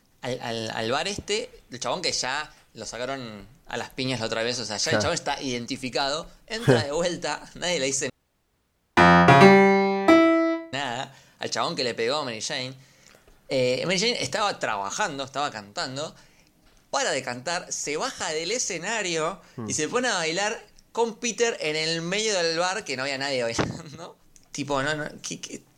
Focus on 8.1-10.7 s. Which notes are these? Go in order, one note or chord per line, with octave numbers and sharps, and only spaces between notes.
F2
C#3
G3
E4